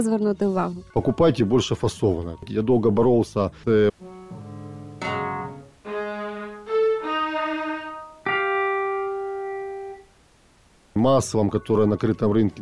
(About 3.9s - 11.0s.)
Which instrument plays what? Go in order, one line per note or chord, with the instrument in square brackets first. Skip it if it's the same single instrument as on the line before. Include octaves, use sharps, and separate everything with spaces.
[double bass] F#3
G#2 D3
[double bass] G1 C#3 [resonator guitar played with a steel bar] F#3 G#3
[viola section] G#3
A4
D#4
[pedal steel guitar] G4 F5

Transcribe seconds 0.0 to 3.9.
звернути увагу? Покупайте больше фасованное. Я долго боролся с э,